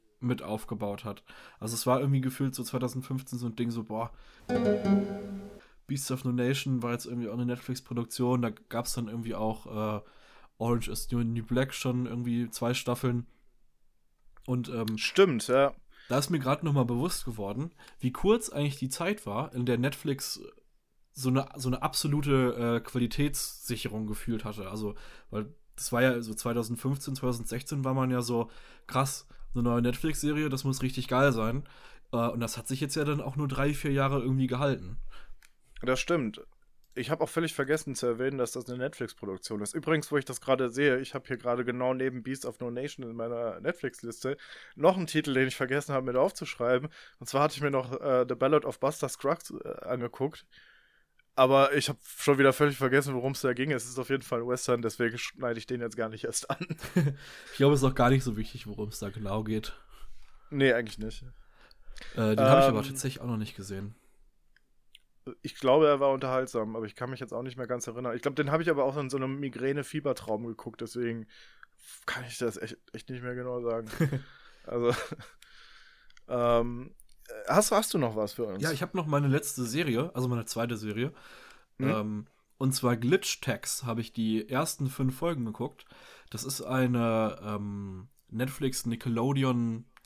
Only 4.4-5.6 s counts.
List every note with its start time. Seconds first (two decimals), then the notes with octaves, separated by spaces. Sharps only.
4.49 B3
4.55 A#3
4.65 G#3
4.85 G3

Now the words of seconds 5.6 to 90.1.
Beasts of No Nation war jetzt irgendwie auch eine Netflix-Produktion, da gab es dann irgendwie auch äh, Orange is New, New Black schon irgendwie zwei Staffeln. Und ähm, stimmt, ja. Da ist mir gerade noch mal bewusst geworden, wie kurz eigentlich die Zeit war, in der Netflix so eine, so eine absolute äh, Qualitätssicherung gefühlt hatte. Also, weil das war ja so 2015, 2016 war man ja so krass, eine neue Netflix-Serie, das muss richtig geil sein. Äh, und das hat sich jetzt ja dann auch nur drei, vier Jahre irgendwie gehalten. Das stimmt. Ich habe auch völlig vergessen zu erwähnen, dass das eine Netflix-Produktion ist. Übrigens, wo ich das gerade sehe, ich habe hier gerade genau neben Beast of No Nation in meiner Netflix-Liste noch einen Titel, den ich vergessen habe mit aufzuschreiben. Und zwar hatte ich mir noch äh, The Ballad of Buster Scruggs äh, angeguckt. Aber ich habe schon wieder völlig vergessen, worum es da ging. Es ist auf jeden Fall ein Western, deswegen schneide ich den jetzt gar nicht erst an. ich glaube, es ist auch gar nicht so wichtig, worum es da genau geht. Nee, eigentlich nicht. Äh, den ähm, habe ich aber tatsächlich auch noch nicht gesehen. Ich glaube, er war unterhaltsam, aber ich kann mich jetzt auch nicht mehr ganz erinnern. Ich glaube, den habe ich aber auch in so einem Migräne-Fiebertraum geguckt, deswegen kann ich das echt, echt nicht mehr genau sagen. also, ähm, Hast, hast du noch was für uns? Ja, ich habe noch meine letzte Serie, also meine zweite Serie. Mhm. Ähm, und zwar Glitch Tags habe ich die ersten fünf Folgen geguckt. Das ist eine ähm, Netflix, Nickelodeon,